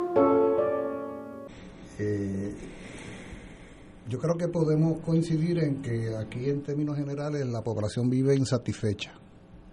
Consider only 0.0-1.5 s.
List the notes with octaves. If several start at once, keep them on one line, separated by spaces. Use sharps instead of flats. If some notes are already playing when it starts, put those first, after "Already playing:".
Already playing: F4
C#4 A4
D5